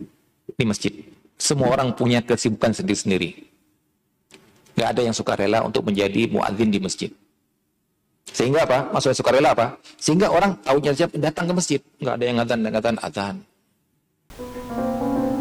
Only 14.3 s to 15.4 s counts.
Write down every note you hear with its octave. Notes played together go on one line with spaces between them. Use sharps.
B3
B3
A#3
C4
B3
B3 C#4
C4 D4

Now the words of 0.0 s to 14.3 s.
di masjid. Semua orang punya kesibukan sendiri-sendiri. Gak ada yang sukarela untuk menjadi muadzin di masjid. Sehingga apa? Maksudnya sukarela apa? Sehingga orang tahunya siap datang ke masjid. Gak ada yang adzan, adzan, adzan.